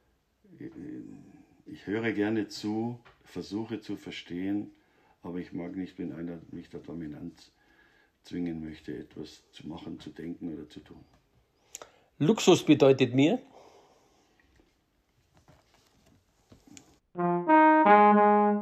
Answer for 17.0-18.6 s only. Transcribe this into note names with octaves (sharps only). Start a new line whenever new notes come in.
F3
D#4
G#3
G#3